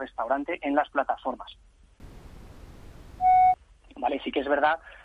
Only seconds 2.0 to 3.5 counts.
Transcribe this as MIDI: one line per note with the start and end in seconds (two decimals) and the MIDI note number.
3.21 3.51 78